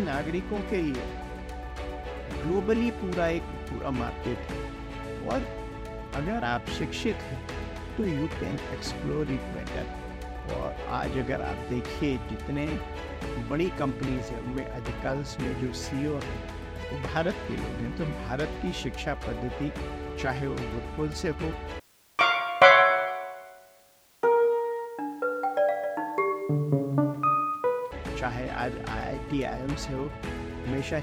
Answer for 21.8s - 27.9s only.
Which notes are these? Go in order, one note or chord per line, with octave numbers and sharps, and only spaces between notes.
F5 C#6 D6
C#5 E5 F#5 B5 C6 D6
A#4
D4
B4
G5
D5
F5
D5
D#4
G4
D3
C#3
D4
D#6
B4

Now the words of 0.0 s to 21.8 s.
नागरिकों के लिए ग्लोबली पूरा एक पूरा मार्केट है। और अगर आप शिक्षित हैं तो you can explore it better और आज अगर आप देखिए, जितने बड़ी कंपनीज़ हैं, उनमें अधिकांश में जो सी ओ हैं, वो भारत के लोग हैं। तो भारत की शिक्षा पद्धति चाहे वो गुरुकुल से हो